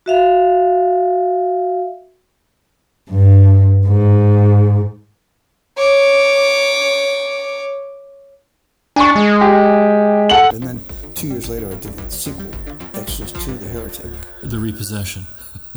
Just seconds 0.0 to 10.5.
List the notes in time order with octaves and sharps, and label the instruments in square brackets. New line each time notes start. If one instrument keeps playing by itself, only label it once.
[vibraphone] F#4 E5 F5
[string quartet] G2
G#2
[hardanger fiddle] C#5 D6
[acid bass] D4 [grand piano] G#5 C#6
[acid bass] G#3
[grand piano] G4
A4 F#5 F#7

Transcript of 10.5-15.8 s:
And then two years later, I did the sequel, Exorcist II, The Heretic. The repossession.